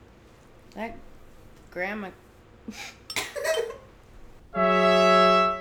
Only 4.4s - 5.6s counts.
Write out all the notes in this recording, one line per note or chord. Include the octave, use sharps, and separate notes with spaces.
F#3 G#4 C#5 E5